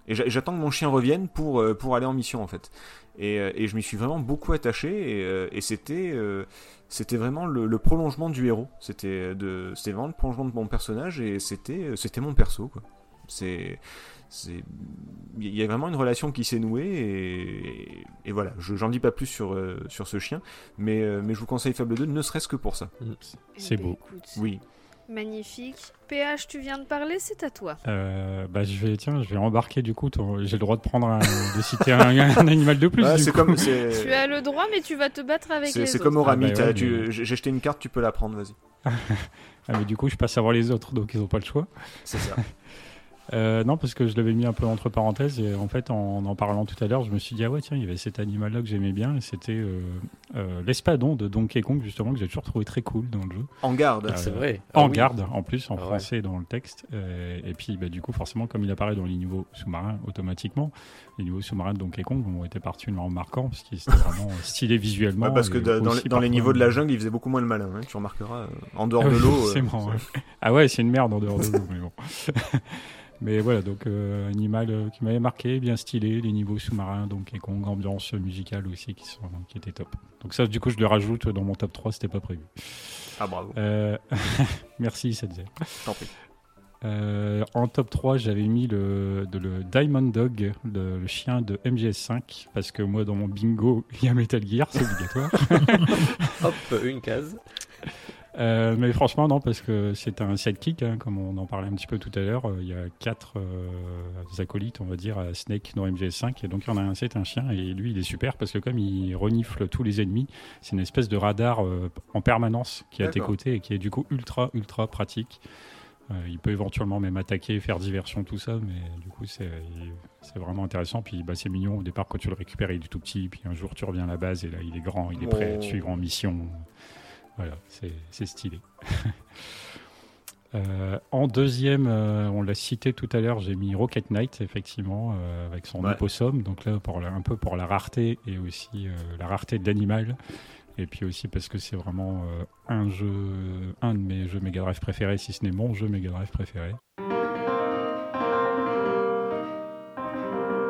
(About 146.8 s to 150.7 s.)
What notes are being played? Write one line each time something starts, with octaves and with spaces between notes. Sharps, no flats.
G3
A#3
A#3
A#3
C4
D#4
D#4
C4
A#3
C4
C4
C4
A#3
G3
A#3
D#4
C4
D#4
C4
G3
A#3
G3
A#3